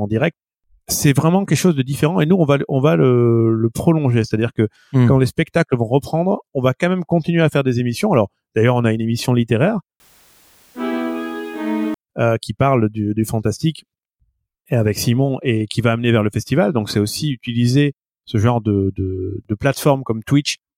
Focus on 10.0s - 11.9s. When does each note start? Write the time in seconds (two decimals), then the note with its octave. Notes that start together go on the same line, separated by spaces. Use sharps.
10.77 B3 E4 G4 G#4
11.08 G#4
11.55 A3 D#4